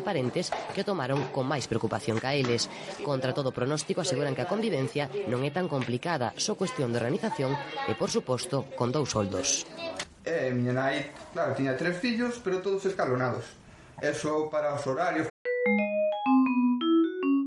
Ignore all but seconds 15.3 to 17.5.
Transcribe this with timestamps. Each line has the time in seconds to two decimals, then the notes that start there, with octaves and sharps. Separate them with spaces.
15.45 B4
15.66 G#3
15.79 D#5
16.12 G#5
16.26 C4
16.46 B3
16.81 E4
17.04 F#4
17.23 C#4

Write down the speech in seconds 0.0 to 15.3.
parentes que o tomaron con máis preocupación ca eles. Contra todo pronóstico aseguran que a convivencia non é tan complicada, só cuestión de organización e, por suposto, con dous soldos. Eh, miña nai, claro, tiña tres fillos, pero todos escalonados. Eso para os horarios,